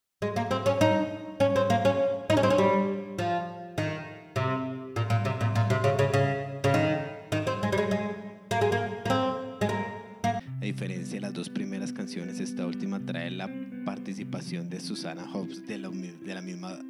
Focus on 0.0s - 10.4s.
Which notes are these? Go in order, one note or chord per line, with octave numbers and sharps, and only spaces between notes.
G#3
A#3
C4
C#4
D#4
C#4
C4
A#3
C#4
D#4
C#4
C4
C#4
G3
F3
D#3
C3
A#2
A#2
C3
A#2
A#2
C3
C#3
C#3
C#3
C#3
D#3
D#3
C4
G#3
G3
G#3
G#3
A#3
G#3
A#3
A#3
C4
G#3
A#3
A#3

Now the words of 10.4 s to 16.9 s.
A diferencia de las dos primeras canciones, esta última trae la participación de Susana Hobbs de la, de la misma